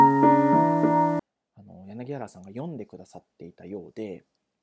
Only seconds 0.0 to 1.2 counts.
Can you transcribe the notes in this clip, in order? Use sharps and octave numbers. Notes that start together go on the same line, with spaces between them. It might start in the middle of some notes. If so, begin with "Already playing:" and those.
Already playing: C#3 A#5
D4
E3
D4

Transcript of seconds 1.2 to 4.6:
あの柳原さんが読んでくださっていたようで